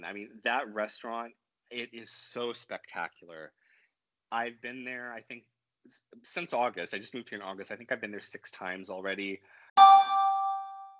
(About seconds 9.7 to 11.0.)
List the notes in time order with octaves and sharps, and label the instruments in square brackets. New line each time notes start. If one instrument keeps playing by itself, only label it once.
[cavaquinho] G5 D6